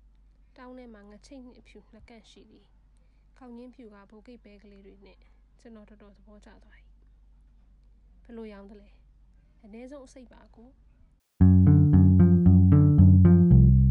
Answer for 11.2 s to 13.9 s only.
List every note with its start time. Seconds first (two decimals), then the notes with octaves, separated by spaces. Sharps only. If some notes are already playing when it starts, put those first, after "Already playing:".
11.41 F#2
11.67 D3
11.93 F#2
12.20 F3
12.46 F#2
12.72 D3
12.98 F#2
13.25 F3
13.51 C2